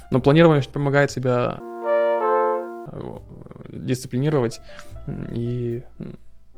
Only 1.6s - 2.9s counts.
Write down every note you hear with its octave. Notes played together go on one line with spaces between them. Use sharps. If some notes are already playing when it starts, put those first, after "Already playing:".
Already playing: A#3 F4
A#4 D5
A4 C5